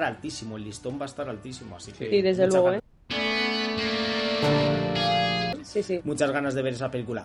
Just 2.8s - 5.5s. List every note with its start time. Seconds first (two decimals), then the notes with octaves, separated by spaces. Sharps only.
3.11 A3 B3 C#4 D5
3.78 A#3 B3
4.43 A#1 A#2 D3 D4 G4
4.96 G#4 F5 D6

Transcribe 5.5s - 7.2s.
sí, sí. muchas ganas de ver esa película.